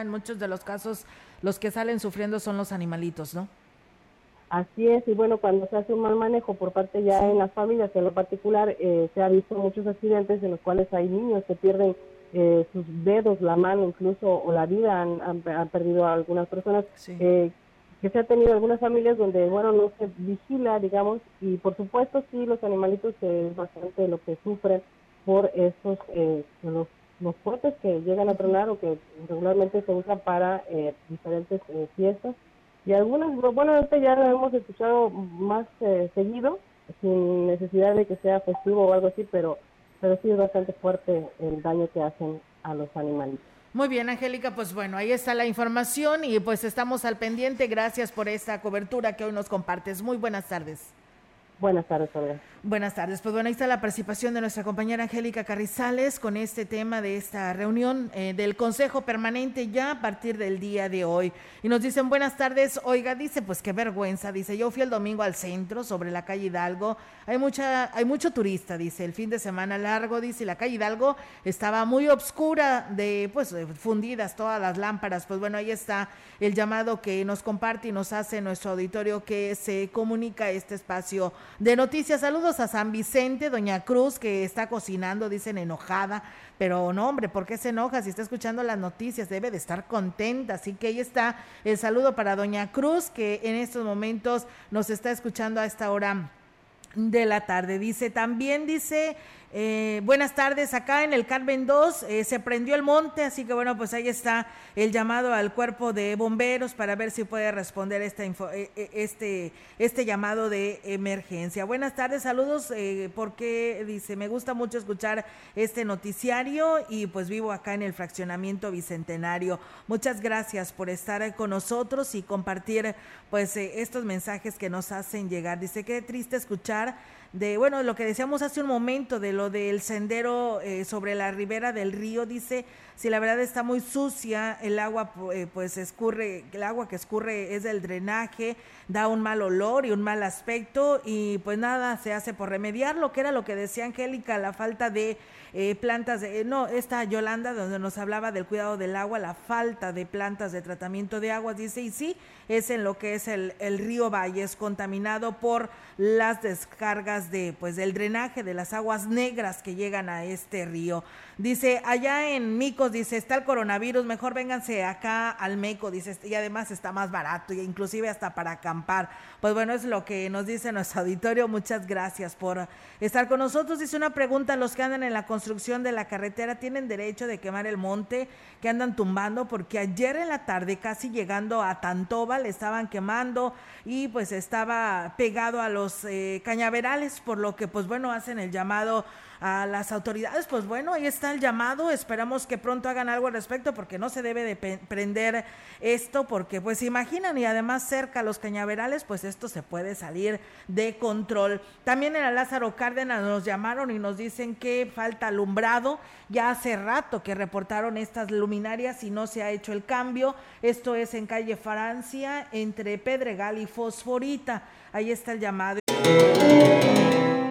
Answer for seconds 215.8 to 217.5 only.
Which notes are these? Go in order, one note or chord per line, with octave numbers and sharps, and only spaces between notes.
C#3
E3
F#2 C#4
F#2
D4
C#3
E3 C#4
G#2 C4
E3
E3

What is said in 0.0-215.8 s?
En muchos de los casos los que salen sufriendo son los animalitos, ¿no? Así es, y bueno, cuando se hace un mal manejo por parte ya en las familias, en lo particular, eh, se ha visto muchos accidentes en los cuales hay niños que pierden eh, sus dedos, la mano incluso, o la vida, han, han, perdido a algunas personas. Eh, que se ha tenido algunas familias donde, bueno, no se vigila, digamos, y por supuesto sí, los animalitos es bastante lo que sufren por estos, los, los fuertes que llegan a tronar o que regularmente se usan para diferentes fiestas y algunas, bueno, ahorita ya lo hemos escuchado más eh, seguido, sin necesidad de que sea festivo o algo así, pero, pero sí es bastante fuerte el daño que hacen a los animales. Muy bien, Angélica, pues bueno, ahí está la información y pues estamos al pendiente. Gracias por esta cobertura que hoy nos compartes. Muy buenas tardes. Buenas tardes, Olga. Buenas tardes. Pues bueno, ahí está la participación de nuestra compañera Angélica Carrizales con este tema de esta reunión eh, del Consejo Permanente ya a partir del día de hoy. Y nos dicen buenas tardes. Oiga, dice, pues qué vergüenza. Dice, yo fui el domingo al centro sobre la calle Hidalgo. Hay mucha, hay mucho turista, dice, el fin de semana largo, dice, la calle Hidalgo estaba muy obscura de, pues, fundidas todas las lámparas. Pues bueno, ahí está el llamado que nos comparte y nos hace nuestro auditorio que se comunica este espacio de noticias. Saludos a San Vicente, Doña Cruz, que está cocinando, dicen enojada, pero no, hombre, ¿por qué se enoja? Si está escuchando las noticias, debe de estar contenta. Así que ahí está el saludo para Doña Cruz, que en estos momentos nos está escuchando a esta hora de la tarde. Dice, también dice eh, buenas tardes, acá en el Carmen 2 eh, se prendió el monte, así que bueno, pues ahí está el llamado al cuerpo de bomberos para ver si puede responder esta eh, este, este llamado de emergencia. Buenas tardes, saludos, porque dice, me gusta mucho escuchar este noticiario y pues vivo acá en el fraccionamiento bicentenario. Muchas gracias por estar con nosotros y compartir pues estos mensajes que nos hacen llegar. Dice, qué triste escuchar de, bueno, lo que decíamos hace un momento, de lo del sendero eh, sobre la ribera del río, dice, si la verdad está muy sucia, el agua eh, pues escurre, el agua que escurre es del drenaje, da un mal olor y un mal aspecto y pues nada se hace por remediar lo que era lo que decía Angélica, la falta de eh, plantas, de, no, esta Yolanda donde nos hablaba del cuidado del agua, la falta de plantas de tratamiento de aguas, dice, y sí, es en lo que es el, el río Valles, contaminado por las descargas de, pues, del drenaje de las aguas negras que llegan a este río. Dice, allá en Dice, está el coronavirus, mejor vénganse acá al Meco, dice, y además está más barato, inclusive hasta para acampar. Pues bueno, es lo que nos dice nuestro auditorio. Muchas gracias por estar con nosotros. Dice una pregunta, los que andan en la construcción de la carretera tienen derecho de quemar el monte que andan tumbando, porque ayer en la tarde, casi llegando a Tantoba, le estaban quemando y pues estaba pegado a los eh, cañaverales, por lo que pues bueno, hacen el llamado a las autoridades, pues bueno, ahí está el llamado, esperamos que pronto hagan algo al respecto porque no se debe de prender esto porque pues se imaginan y además cerca a los cañaverales pues esto se puede salir de control. También en Lázaro Cárdenas nos llamaron y nos dicen que falta alumbrado, ya hace rato que reportaron estas luminarias y no se ha hecho el cambio, esto es en calle Francia entre Pedregal y Fosforita. Ahí está el llamado.